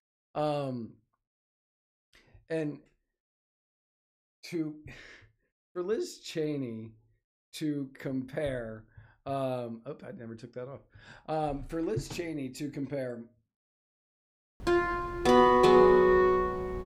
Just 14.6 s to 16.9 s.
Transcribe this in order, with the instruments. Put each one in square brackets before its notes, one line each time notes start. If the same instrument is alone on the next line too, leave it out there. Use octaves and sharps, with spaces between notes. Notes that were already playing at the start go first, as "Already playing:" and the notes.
[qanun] F4
[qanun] B3 B5 [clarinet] F#4
[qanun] F#3 G#3 B3